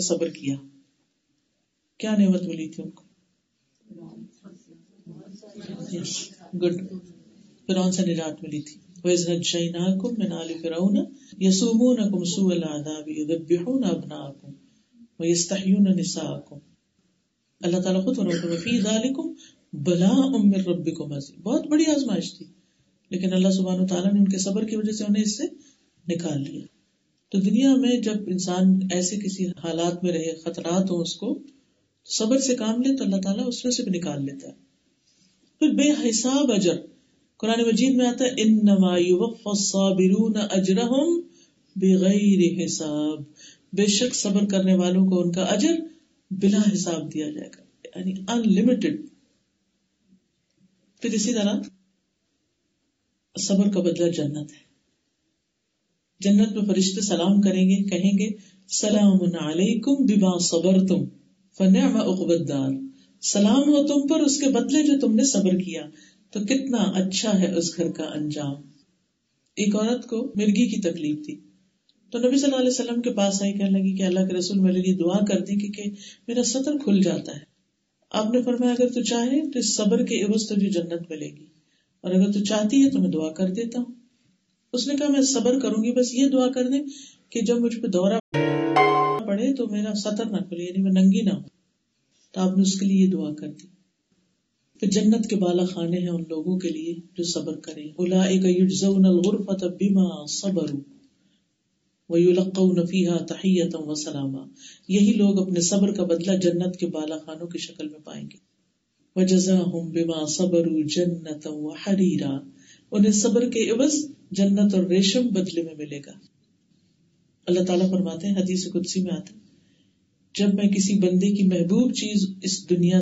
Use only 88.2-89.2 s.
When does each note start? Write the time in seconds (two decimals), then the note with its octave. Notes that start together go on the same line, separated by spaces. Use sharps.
88.34 D3 E4 A#4 C#5
88.76 G#4 F#5 C6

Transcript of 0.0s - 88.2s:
صبر کیا۔ کیا نعمت ملی تھی ان کو؟ گڈ فرعون سے نجات ملی تھی۔ وَإِذْ مِنْ آلِ فِرَعُونَ يَسُومُونَكُمْ سُوءَ الْعَذَابِ يُذَبِّحُونَ أَبْنَاءَكُمْ وَيَسْتَحْيُونَ نِسَاءَكُمْ۔ اللہ تعالیٰ خود فرماتا ہے فی ذالکم بلاء من بہت بڑی آزمائش تھی، لیکن اللہ سبحانہ تعالیٰ نے ان کے صبر کی وجہ سے انہیں اس سے نکال لیا۔ تو دنیا میں جب انسان ایسے کسی حالات میں رہے، خطرات ہوں اس کو صبر سے کام لے تو اللہ تعالیٰ اس میں سے بھی نکال لیتا ہے۔ پھر بے حساب اجر، قرآن مجید میں آتا ہے ان الصابرون اجرهم بغیر حساب. بے شک صبر کرنے والوں کو ان کا اجر بلا حساب دیا جائے گا یعنی ان لمیٹڈ پھر اسی طرح صبر کا بدلہ جنت ہے۔ جنت میں فرشتے سلام کریں گے، کہیں گے، سلام علیکم بما صبرتم فن اقبت دار سلام ہو تم پر اس کے بدلے جو تم نے صبر کیا۔ تو کتنا اچھا ہے اس گھر کا انجام۔ ایک عورت کو مرگی کی تکلیف تھی۔ تو نبی صلی اللہ علیہ وسلم کے پاس آئی کہنے لگی کہ اللہ کے رسول میرے لیے دعا کر دی کہ کہ میرا سطر کھل جاتا ہے۔ آپ نے فرمایا، اگر تو چاہے تو اس صبر کے عوض تجھے جنت ملے گی۔ اور اگر تو چاہتی ہے تو میں دعا کر دیتا ہوں۔ اس نے کہا، میں صبر کروں گی، بس یہ دعا کر دیں کہ جب مجھ پہ دورہ